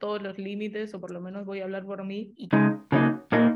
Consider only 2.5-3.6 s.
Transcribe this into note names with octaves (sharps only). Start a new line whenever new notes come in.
C#3 G#3 D#4
C#3 F#3 A#3 D#4
A#2 A#3 D#4